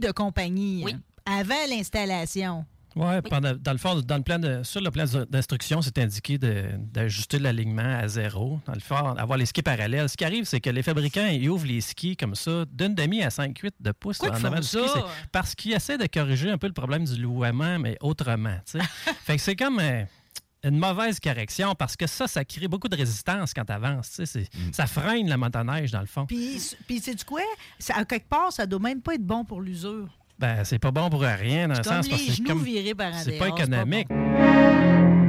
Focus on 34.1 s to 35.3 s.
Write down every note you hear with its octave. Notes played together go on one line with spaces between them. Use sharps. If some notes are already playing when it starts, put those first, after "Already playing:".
Already playing: D2 C#3 F#3
C#4 D#4
F2 C3 F3